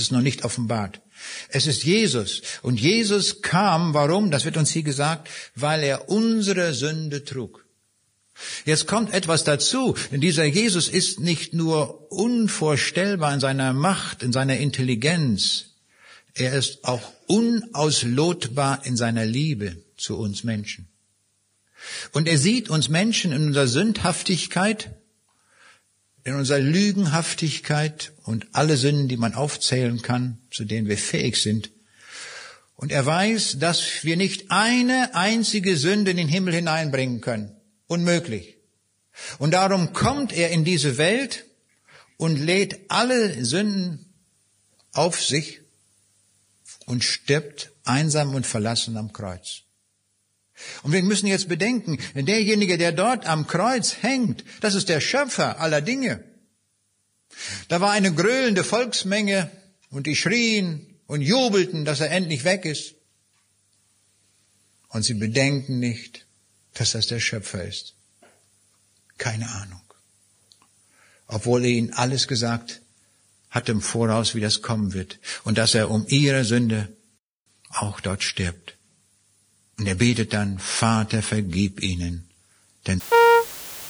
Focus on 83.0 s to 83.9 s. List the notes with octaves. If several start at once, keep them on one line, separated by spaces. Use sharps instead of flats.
A#4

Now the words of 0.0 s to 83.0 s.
ist noch nicht offenbart. Es ist Jesus. Und Jesus kam, warum? Das wird uns hier gesagt, weil er unsere Sünde trug. Jetzt kommt etwas dazu, denn dieser Jesus ist nicht nur unvorstellbar in seiner Macht, in seiner Intelligenz, er ist auch unauslotbar in seiner Liebe zu uns Menschen. Und er sieht uns Menschen in unserer Sündhaftigkeit, in unserer Lügenhaftigkeit und alle Sünden, die man aufzählen kann, zu denen wir fähig sind. Und er weiß, dass wir nicht eine einzige Sünde in den Himmel hineinbringen können. Unmöglich. Und darum kommt er in diese Welt und lädt alle Sünden auf sich und stirbt einsam und verlassen am Kreuz. Und wir müssen jetzt bedenken, derjenige, der dort am Kreuz hängt, das ist der Schöpfer aller Dinge. Da war eine gröhlende Volksmenge und die schrien und jubelten, dass er endlich weg ist. Und sie bedenken nicht, dass das der Schöpfer ist. Keine Ahnung. Obwohl er ihnen alles gesagt hat im Voraus, wie das kommen wird und dass er um ihre Sünde auch dort stirbt. Und er betet dann, Vater, vergib ihnen, denn